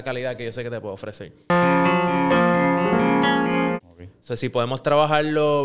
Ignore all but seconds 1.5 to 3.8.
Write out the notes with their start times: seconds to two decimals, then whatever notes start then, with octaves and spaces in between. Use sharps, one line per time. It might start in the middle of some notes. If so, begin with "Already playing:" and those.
Already playing: F3
1.62 C#3
1.85 F#3
2.07 C#3
2.30 F3 A#3
2.53 C#3
2.77 F#3
2.84 G#3
2.93 A#3
2.99 C#3
3.23 C#4
3.46 F3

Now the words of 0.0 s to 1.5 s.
calidad que yo sé que te puedo ofrecer.